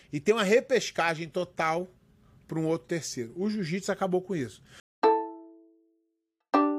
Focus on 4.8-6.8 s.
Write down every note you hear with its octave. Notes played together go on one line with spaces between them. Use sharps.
E4 A4
D4 G4